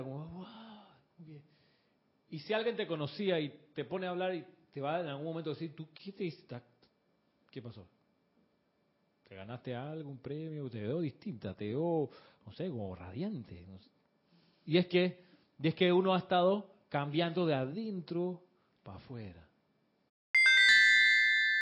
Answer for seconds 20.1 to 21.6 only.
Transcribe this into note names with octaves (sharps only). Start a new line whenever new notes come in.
C7
G6
B6
A6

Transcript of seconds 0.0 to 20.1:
Como, wow, Y si alguien te conocía y te pone a hablar y te va en algún momento a decir, ¿tú qué te hiciste? ¿Qué pasó? ¿Te ganaste algo, un premio? ¿Te veo distinta? ¿Te veo, no sé, como radiante? Y es que y es que uno ha estado cambiando de adentro para afuera.